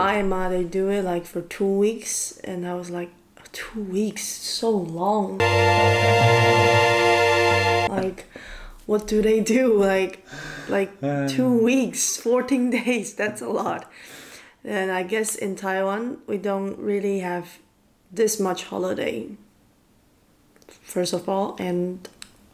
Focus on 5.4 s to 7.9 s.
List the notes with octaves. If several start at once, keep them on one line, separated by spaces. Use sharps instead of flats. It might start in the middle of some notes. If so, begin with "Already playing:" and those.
Already playing: G2 F4 A#4 D5 F5 A5
G2
G#2
A2
A#2
G#2
G2
G2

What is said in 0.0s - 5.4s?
Paima, they do it like for two weeks, and I was like, two weeks, so long.